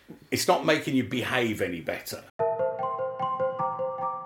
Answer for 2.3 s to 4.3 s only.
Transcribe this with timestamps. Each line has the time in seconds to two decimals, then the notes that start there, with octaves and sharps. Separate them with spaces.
2.39 A#4 E5 A5
2.59 C5
2.79 G5 C6
2.99 C5
3.19 G5 C6
3.40 C5
3.59 G5 A#5 D6
3.79 C5
3.98 G5 A#5 D6